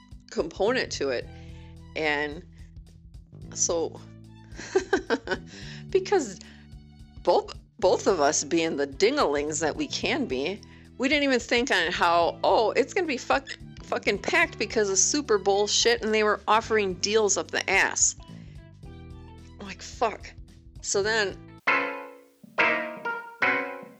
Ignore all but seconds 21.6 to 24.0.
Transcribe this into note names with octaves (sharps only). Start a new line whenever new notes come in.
C#4 F4 A4 B4 C5
A#3 D#4 E4 A#4 C5 D#5
A#4
C4 C#4 F#4 B4 C5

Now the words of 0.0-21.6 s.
component to it, and so because both both of us being the dinglings that we can be, we didn't even think on how oh it's gonna be fuck fucking packed because of Super Bowl shit, and they were offering deals up the ass. I'm like fuck. So then